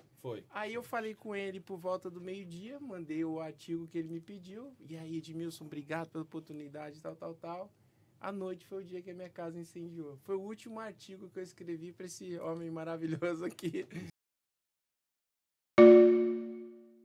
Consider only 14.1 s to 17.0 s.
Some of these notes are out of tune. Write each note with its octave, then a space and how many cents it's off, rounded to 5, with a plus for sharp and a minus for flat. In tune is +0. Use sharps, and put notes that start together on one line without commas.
A#3 -40 F4 +35 D5 +0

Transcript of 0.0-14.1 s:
Foi. Aí eu falei com ele por volta do meio-dia, mandei o artigo que ele me pediu. E aí, Edmilson, obrigado pela oportunidade, tal, tal, tal. À noite foi o dia que a minha casa incendiou. Foi o último artigo que eu escrevi para esse homem maravilhoso aqui.